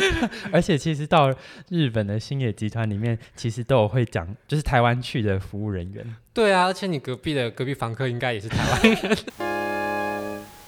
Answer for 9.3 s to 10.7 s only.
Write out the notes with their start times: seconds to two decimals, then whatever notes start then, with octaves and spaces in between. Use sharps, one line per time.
9.40 G#2 F4 D5 G#5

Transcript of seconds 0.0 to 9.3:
而且其实到日本的星野集团里面，其实都有会讲，就是台湾去的服务人员。对啊，而且你隔壁的隔壁房客应该也是台湾人。